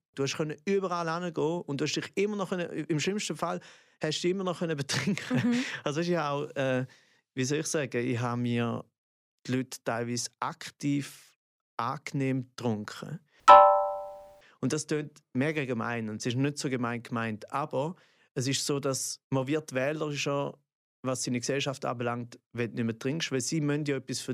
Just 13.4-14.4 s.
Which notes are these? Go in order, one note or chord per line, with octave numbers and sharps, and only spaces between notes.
D5 G5 A5 B5 C6 E6